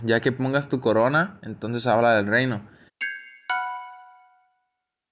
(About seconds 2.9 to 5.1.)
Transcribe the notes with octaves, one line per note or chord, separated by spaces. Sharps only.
G6 G#6 C7 C#7 F7
F#5 B5 F6 F#6 C#7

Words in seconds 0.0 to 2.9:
Ya que pongas tu corona, entonces habla del reino.